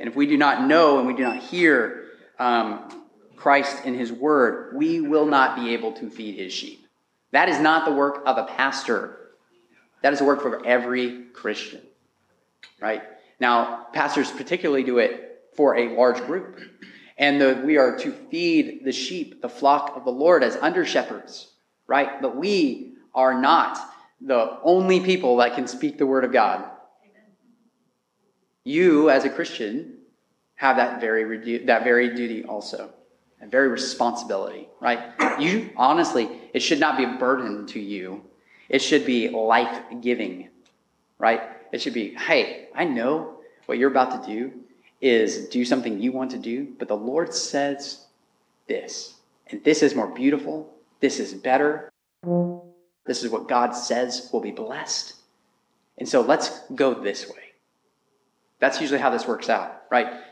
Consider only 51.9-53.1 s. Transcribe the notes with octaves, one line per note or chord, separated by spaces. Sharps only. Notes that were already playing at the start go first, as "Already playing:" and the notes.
F3